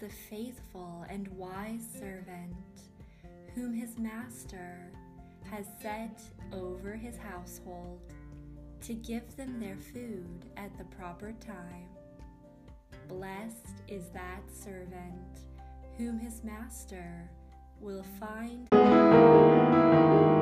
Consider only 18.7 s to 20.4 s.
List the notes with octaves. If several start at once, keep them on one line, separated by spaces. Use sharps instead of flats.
G#3 B3 G#4
E4
D#3 A#3 A#4
G#3
B3
E4
D#3
G#3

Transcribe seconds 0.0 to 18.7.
the faithful and wise servant whom his master has set over his household to give them their food at the proper time? Blessed is that servant whom his master will find